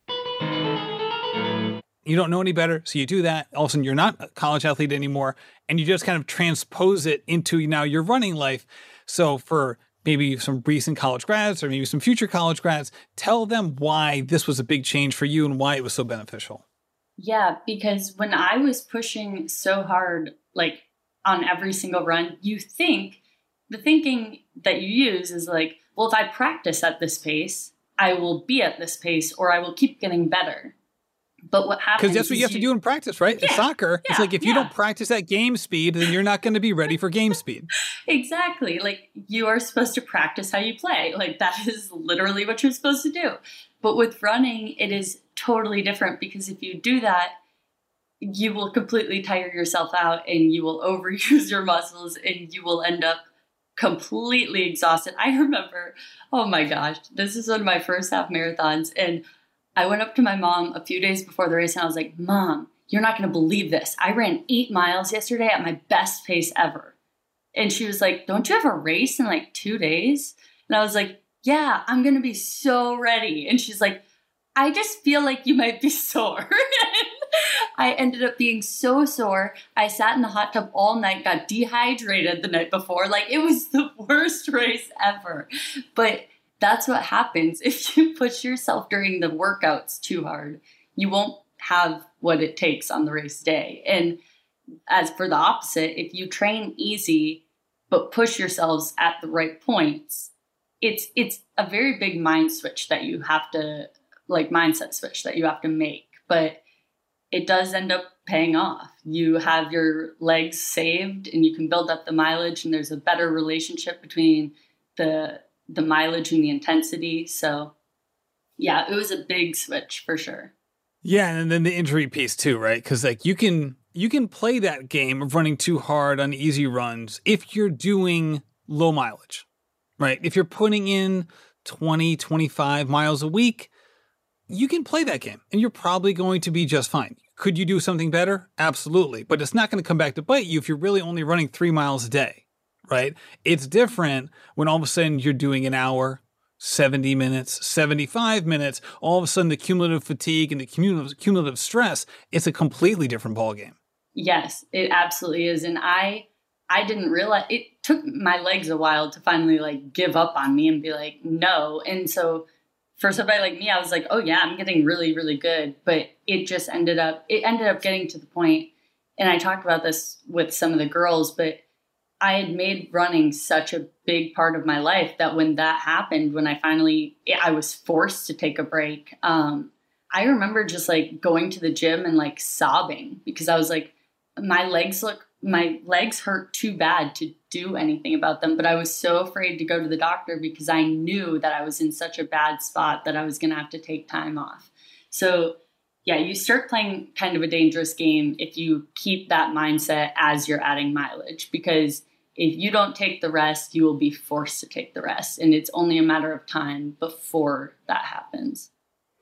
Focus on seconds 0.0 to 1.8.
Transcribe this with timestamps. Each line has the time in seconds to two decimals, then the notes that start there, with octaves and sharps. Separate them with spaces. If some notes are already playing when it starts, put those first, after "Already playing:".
0.09 B4
0.26 B4
0.40 D#3 G#3 C4 D#4 C5
0.52 B4
0.64 A4
0.76 G#4
0.88 G#4
0.99 A4
1.11 A#4
1.23 B4
1.33 A2 F#3 A3 A#4
1.45 B4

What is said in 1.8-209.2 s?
You don't know any better, so you do that. All of a sudden, you're not a college athlete anymore, and you just kind of transpose it into now your running life. So for maybe some recent college grads or maybe some future college grads, tell them why this was a big change for you and why it was so beneficial. Yeah, because when I was pushing so hard, like on every single run, you think the thinking that you use is like, well, if I practice at this pace, I will be at this pace or I will keep getting better. But what happens? Because that's what you have you, to do in practice, right? Yeah, in soccer, yeah, it's like if you yeah. don't practice at game speed, then you're not going to be ready for game speed. Exactly. Like you are supposed to practice how you play. Like that is literally what you're supposed to do. But with running, it is totally different because if you do that, you will completely tire yourself out and you will overuse your muscles and you will end up completely exhausted. I remember, oh my gosh, this is one of my first half marathons. And I went up to my mom a few days before the race and I was like, Mom, you're not going to believe this. I ran eight miles yesterday at my best pace ever. And she was like, Don't you have a race in like two days? And I was like, Yeah, I'm going to be so ready. And she's like, I just feel like you might be sore. I ended up being so sore. I sat in the hot tub all night, got dehydrated the night before. Like it was the worst race ever. But that's what happens if you push yourself during the workouts too hard. You won't have what it takes on the race day. And as for the opposite, if you train easy but push yourselves at the right points, it's it's a very big mind switch that you have to like mindset switch that you have to make. But it does end up paying off. You have your legs saved and you can build up the mileage and there's a better relationship between the the mileage and the intensity. So yeah, it was a big switch for sure. Yeah, and then the injury piece too, right? Because like you can you can play that game of running too hard on easy runs if you're doing low mileage, right? If you're putting in 20, 25 miles a week, you can play that game and you're probably going to be just fine. Could you do something better? Absolutely. But it's not going to come back to bite you if you're really only running three miles a day, right? It's different when all of a sudden you're doing an hour, 70 minutes, 75 minutes, all of a sudden the cumulative fatigue and the cumulative, cumulative stress, it's a completely different ballgame. Yes, it absolutely is. And I I didn't realize it took my legs a while to finally like give up on me and be like, no. And so for somebody like me, I was like, oh yeah, I'm getting really, really good. But it just ended up it ended up getting to the point, and I talked about this with some of the girls, but I had made running such a big part of my life that when that happened, when I finally I was forced to take a break, um, I remember just like going to the gym and like sobbing because I was like, my legs look my legs hurt too bad to do anything about them. But I was so afraid to go to the doctor because I knew that I was in such a bad spot that I was going to have to take time off. So, yeah, you start playing kind of a dangerous game if you keep that mindset as you're adding mileage because if you don't take the rest, you will be forced to take the rest. And it's only a matter of time before that happens.